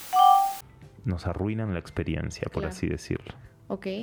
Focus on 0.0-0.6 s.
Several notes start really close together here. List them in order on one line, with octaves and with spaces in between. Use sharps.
F#5 D6 G5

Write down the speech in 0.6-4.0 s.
nos arruinan la experiencia, por Claro. así decirlo. Ok.